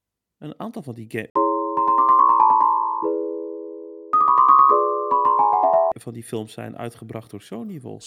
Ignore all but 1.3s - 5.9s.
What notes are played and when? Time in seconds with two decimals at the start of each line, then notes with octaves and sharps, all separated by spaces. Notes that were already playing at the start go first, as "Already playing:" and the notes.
1.35 E4 G#4 C#5 A#5 C6
1.77 A#5 C6
1.87 A#5 C6
1.98 C6 D6
2.09 C6 D6
2.19 B5 C#6
2.29 A#5 C6
2.40 A5 B5
2.50 A5 B5
2.61 A#5 C6
3.02 E4 G#4 B4 D5
4.13 D#6
4.21 D6
4.28 B5 C#6
4.38 C6 D6
4.49 C#6 D#6
4.59 C#6 D#6
4.69 F4 G#4 B4 D5 C6 D6
5.11 B5 C#6
5.25 A#5 C6
5.39 G#5 A#5
5.53 F#5 G#5
5.63 E5 F#5
5.73 E5 F#5